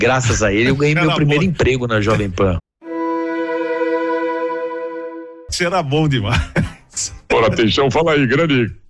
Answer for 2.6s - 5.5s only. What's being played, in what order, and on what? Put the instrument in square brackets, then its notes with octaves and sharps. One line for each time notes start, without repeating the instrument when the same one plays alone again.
[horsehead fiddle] E4 B4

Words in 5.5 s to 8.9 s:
Será bom demais. Ora, atenção, fala aí, grande